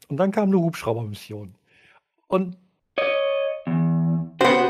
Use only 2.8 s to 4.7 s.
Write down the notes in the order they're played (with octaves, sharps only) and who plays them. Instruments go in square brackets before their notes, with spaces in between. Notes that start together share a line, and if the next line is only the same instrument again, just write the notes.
[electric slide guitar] C#5 D#5
E2
[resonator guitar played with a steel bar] B3 C5 [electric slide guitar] C#4 F#4 G4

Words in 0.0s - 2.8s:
Und dann kam eine Hubschraubermission. Und